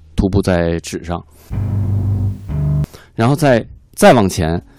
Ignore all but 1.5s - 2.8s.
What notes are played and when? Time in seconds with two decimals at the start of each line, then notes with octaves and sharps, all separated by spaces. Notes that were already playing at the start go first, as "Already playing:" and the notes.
1.51 G#1 G2 B2 G3
2.49 D2 D3 G3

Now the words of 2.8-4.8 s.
然后再再往前，